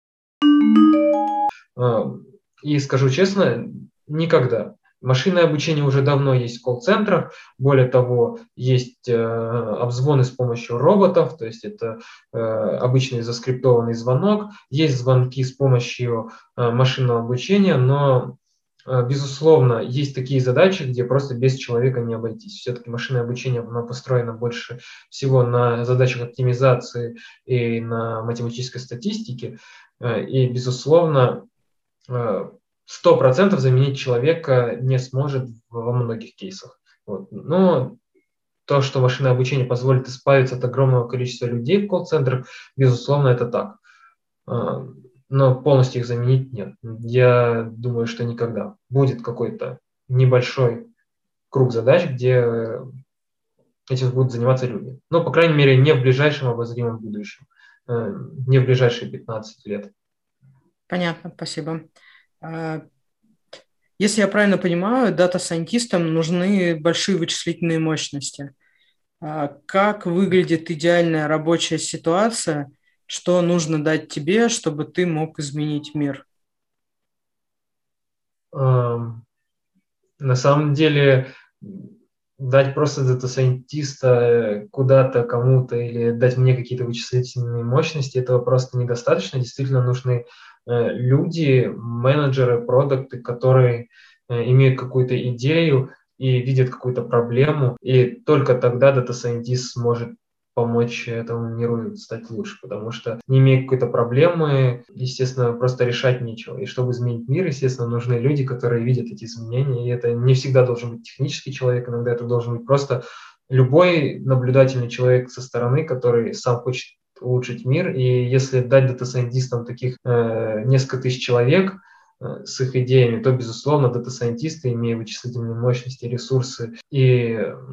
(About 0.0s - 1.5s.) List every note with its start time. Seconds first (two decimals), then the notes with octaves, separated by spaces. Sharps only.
0.42 D4
0.61 A3
0.76 D#4
0.93 D5
1.13 G#5
1.28 G#5